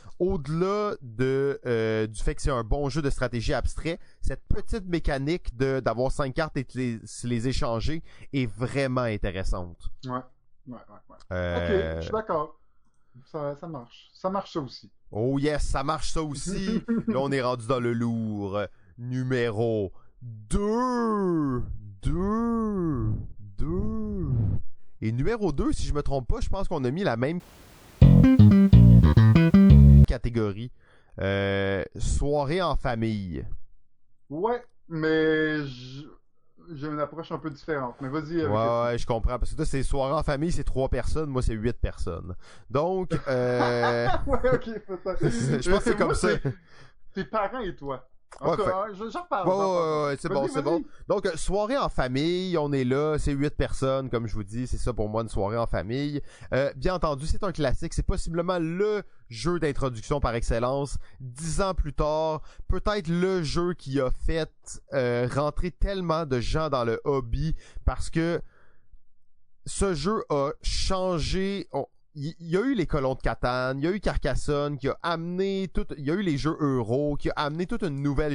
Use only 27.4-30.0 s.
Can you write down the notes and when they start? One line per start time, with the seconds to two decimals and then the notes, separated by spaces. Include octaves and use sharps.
28.01 F1
28.24 C4
28.39 G#2
28.51 G3
28.73 A#1
29.03 D2
29.17 A2
29.35 E3
29.54 G3
29.70 C#2